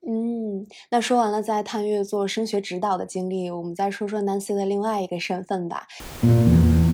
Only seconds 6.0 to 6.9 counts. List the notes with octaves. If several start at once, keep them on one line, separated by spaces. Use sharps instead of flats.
A#2
E2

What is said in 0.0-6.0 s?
嗯，那说完了在探月做升学指导的经历，我们再说说 Nancy 的另外一个身份吧。